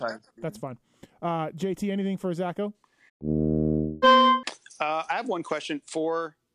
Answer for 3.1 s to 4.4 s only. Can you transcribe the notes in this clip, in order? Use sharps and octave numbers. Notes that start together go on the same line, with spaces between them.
D#2
B3 C5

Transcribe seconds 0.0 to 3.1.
sorry. That's fine. Uh, JT, anything for Zacho?